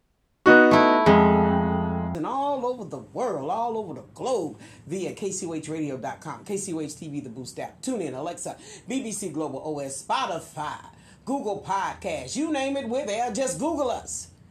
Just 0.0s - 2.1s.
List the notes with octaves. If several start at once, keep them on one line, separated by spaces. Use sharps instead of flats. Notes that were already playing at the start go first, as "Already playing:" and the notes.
B3 D#4 F#4
A3 E4
F2 G#3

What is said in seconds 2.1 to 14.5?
and all over the world, all over the globe via KCOHradio.com, KCOH TV, the Boost app, TuneIn, Alexa, BBC Global OS, Spotify, Google Podcasts, you name it, we're there. Just Google us